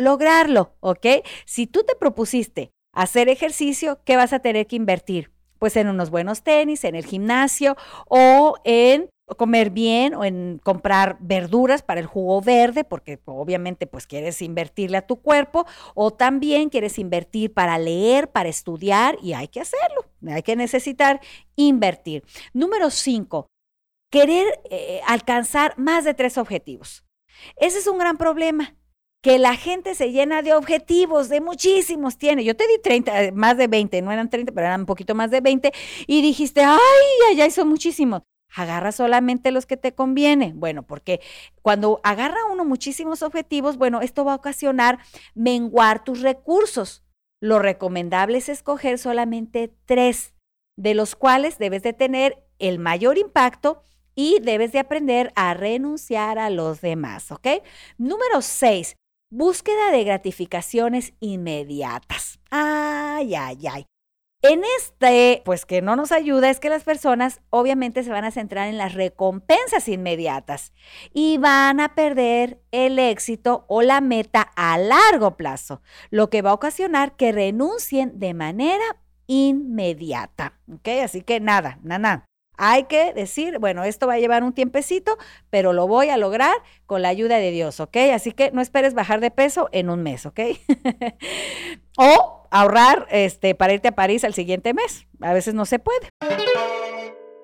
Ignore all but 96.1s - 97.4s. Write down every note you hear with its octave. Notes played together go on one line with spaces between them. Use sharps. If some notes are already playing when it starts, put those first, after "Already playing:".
D4
G3
G#4
B4
A3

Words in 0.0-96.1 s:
lograrlo, ¿ok? Si tú te propusiste hacer ejercicio, ¿qué vas a tener que invertir? Pues en unos buenos tenis, en el gimnasio o en comer bien o en comprar verduras para el jugo verde, porque obviamente pues quieres invertirle a tu cuerpo, o también quieres invertir para leer, para estudiar, y hay que hacerlo, hay que necesitar invertir. Número cinco, querer eh, alcanzar más de tres objetivos. Ese es un gran problema que la gente se llena de objetivos, de muchísimos tiene. Yo te di 30, eh, más de 20, no eran 30, pero eran un poquito más de 20, y dijiste, ay, ay, ay, son muchísimos. Agarra solamente los que te conviene. Bueno, porque cuando agarra uno muchísimos objetivos, bueno, esto va a ocasionar menguar tus recursos. Lo recomendable es escoger solamente tres, de los cuales debes de tener el mayor impacto y debes de aprender a renunciar a los demás, ¿ok? Número seis, búsqueda de gratificaciones inmediatas. Ay, ay, ay. En este, pues que no nos ayuda es que las personas obviamente se van a centrar en las recompensas inmediatas y van a perder el éxito o la meta a largo plazo, lo que va a ocasionar que renuncien de manera inmediata. ¿Ok? Así que nada, nada. Hay que decir, bueno, esto va a llevar un tiempecito, pero lo voy a lograr con la ayuda de Dios, ¿ok? Así que no esperes bajar de peso en un mes, ¿ok? o ahorrar este, para irte a París al siguiente mes. A veces no se puede.